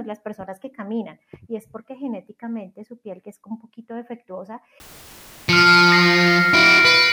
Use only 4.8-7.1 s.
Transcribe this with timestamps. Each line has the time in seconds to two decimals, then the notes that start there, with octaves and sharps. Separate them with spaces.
5.49 F3 F6 C#7
5.92 A#6 C7
6.54 E4 F#4 D7
6.85 B4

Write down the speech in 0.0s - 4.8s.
las personas que caminan. Y es porque genéticamente su piel que es un poquito defectuosa